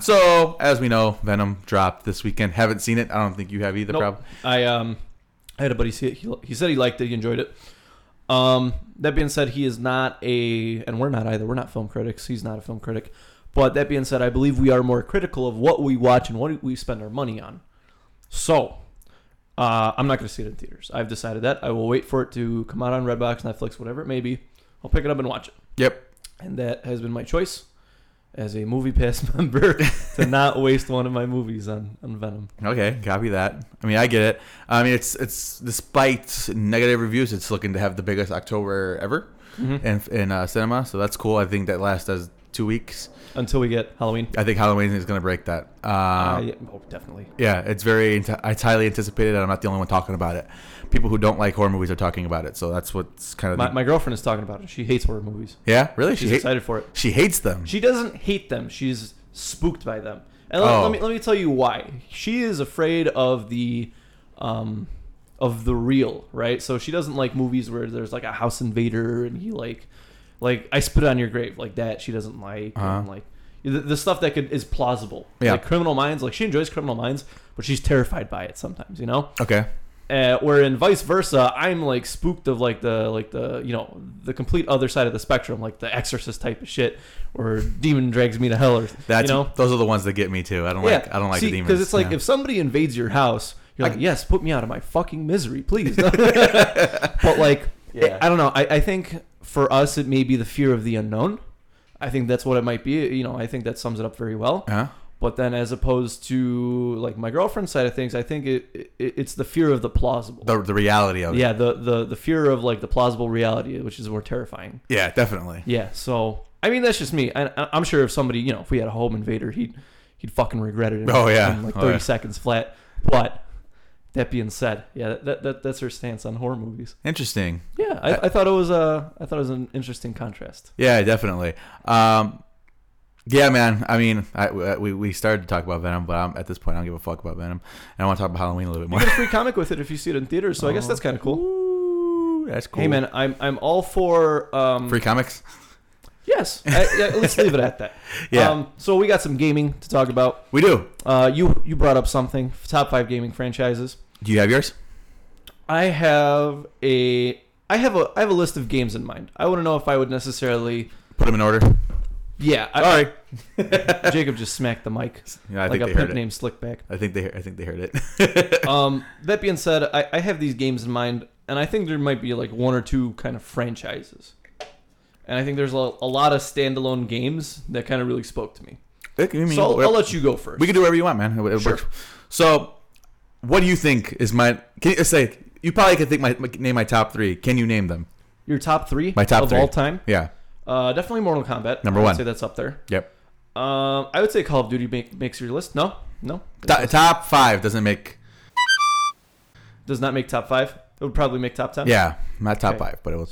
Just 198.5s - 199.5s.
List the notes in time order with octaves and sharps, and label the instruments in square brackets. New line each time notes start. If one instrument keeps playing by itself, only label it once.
[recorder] B5
G6
D6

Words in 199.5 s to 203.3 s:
does not make top five. It would probably make top ten. Yeah, not top Okay. five, but it was.